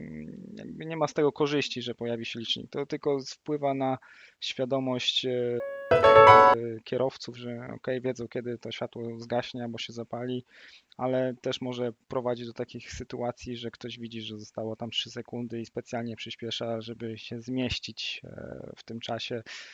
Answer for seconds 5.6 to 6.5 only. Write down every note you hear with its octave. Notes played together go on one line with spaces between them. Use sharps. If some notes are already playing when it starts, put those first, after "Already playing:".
Already playing: C#5
B4 E5
A4 C#5
A4 C#5
F#5 B5